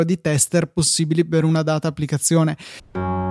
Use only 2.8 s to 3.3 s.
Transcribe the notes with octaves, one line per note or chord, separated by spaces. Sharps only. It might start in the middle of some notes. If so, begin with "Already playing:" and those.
F#2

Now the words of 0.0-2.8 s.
di tester possibili per una data applicazione